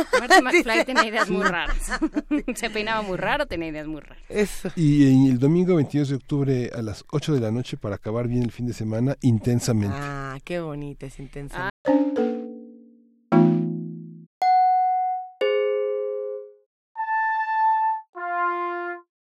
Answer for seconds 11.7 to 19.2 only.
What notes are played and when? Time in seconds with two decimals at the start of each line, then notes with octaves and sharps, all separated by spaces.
11.85 C#4 D4 C5 D5
12.16 A#3 A4 B4
13.32 E3 A3 B3 D#4 F4
14.42 F#5
15.41 G#4 C5
16.98 A5
18.17 F4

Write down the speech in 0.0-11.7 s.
Martin McFly tenía ideas muy raras. Se peinaba muy raro, tenía ideas muy raras. Eso. Y el domingo 22 de octubre a las 8 de la noche para acabar bien el fin de semana, intensamente. Ah, qué bonita es intensamente.